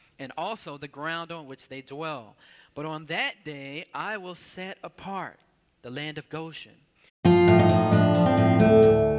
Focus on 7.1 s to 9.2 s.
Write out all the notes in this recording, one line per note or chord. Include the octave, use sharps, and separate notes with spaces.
F3 F4
A2
D#4
F3
A2 D4
F3
C4
A2
D2 A3
D2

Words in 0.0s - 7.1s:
and also the ground on which they dwell. But on that day I will set apart the land of Goshen,